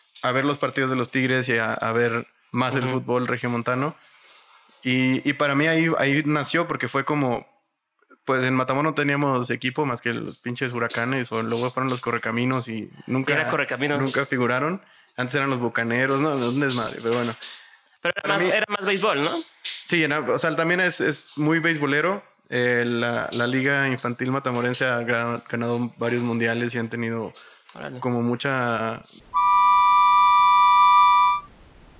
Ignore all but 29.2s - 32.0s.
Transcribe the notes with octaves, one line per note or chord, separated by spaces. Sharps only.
B5 D6